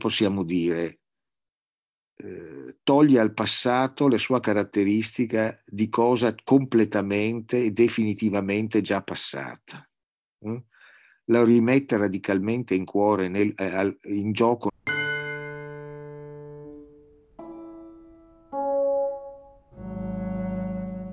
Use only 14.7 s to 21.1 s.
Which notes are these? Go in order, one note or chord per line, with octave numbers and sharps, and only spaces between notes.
D3 F#6 C7
E4 D6
C#4
G#1 F#3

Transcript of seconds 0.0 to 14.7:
possiamo dire, eh, toglie al passato la sua caratteristica di cosa completamente e definitivamente già passata. Mm? La rimette radicalmente in, cuore nel, eh, in gioco